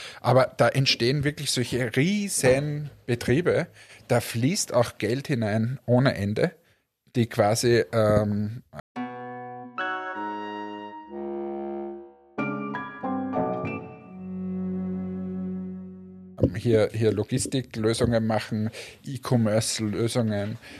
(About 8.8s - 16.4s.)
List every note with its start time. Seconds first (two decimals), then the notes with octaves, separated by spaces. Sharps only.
8.96 B2
9.78 D#4 F#4 C#5 E6 F#6 G#6
10.14 G#2 A#5
11.04 C#2
12.38 C#3 G#3 D4 D6 F6 D7
12.74 B5 G#6
13.03 G2 B3 C4 G5 C6
13.33 B1 A4 D#5 F#5 A5 D6
13.63 A1 D7 E7
14.05 F#1 F#3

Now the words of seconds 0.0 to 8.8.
Aber da entstehen wirklich solche riesen Betriebe. Da fließt auch Geld hinein ohne Ende, die quasi ähm,